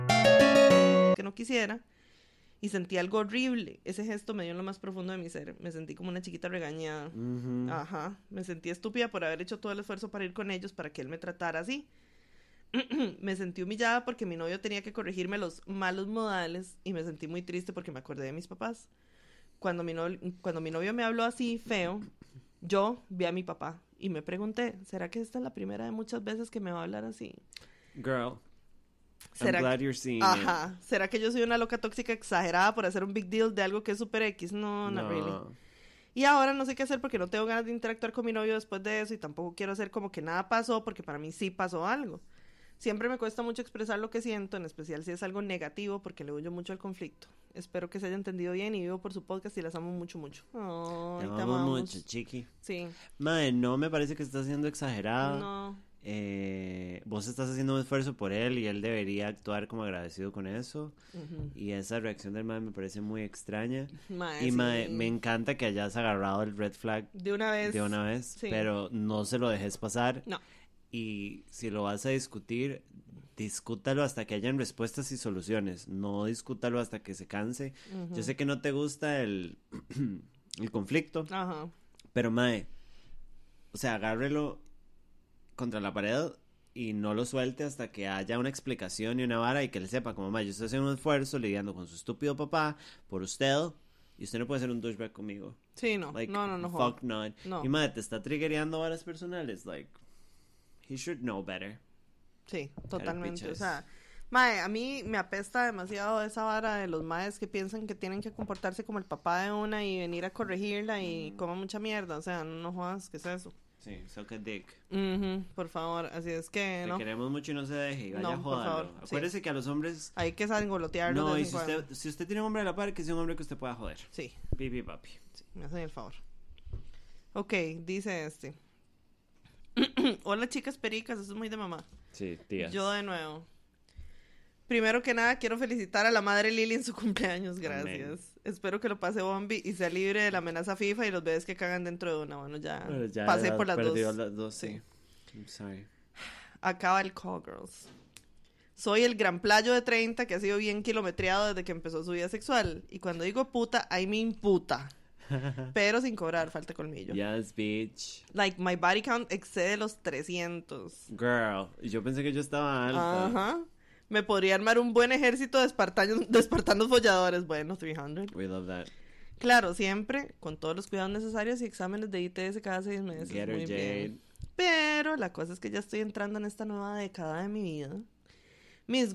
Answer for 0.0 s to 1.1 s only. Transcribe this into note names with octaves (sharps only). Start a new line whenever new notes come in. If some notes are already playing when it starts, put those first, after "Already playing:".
Already playing: B2
A3 F5 G5
C#5 D#5
C#4 D5 E5
C#5 D#5
F#3 B4 C#5